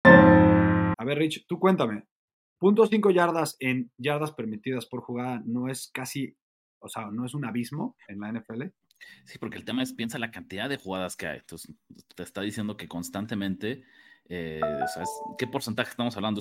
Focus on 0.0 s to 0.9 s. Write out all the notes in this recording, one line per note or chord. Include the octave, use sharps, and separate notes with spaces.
F2 G#2 C5 A6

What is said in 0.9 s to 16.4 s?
A ver, Rich, tú cuéntame. .5 yardas en yardas permitidas por jugada no es casi, o sea, no es un abismo en la NFL. Sí, porque el tema es, piensa la cantidad de jugadas que hay. Entonces, te está diciendo que constantemente, eh, ¿sabes? ¿qué porcentaje estamos hablando?